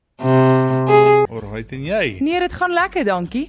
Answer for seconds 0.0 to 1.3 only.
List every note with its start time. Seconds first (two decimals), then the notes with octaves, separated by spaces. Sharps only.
0.22 C3
0.88 G#4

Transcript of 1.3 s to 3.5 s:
Alright en jy? Nee, dit gaan lekker, dankie.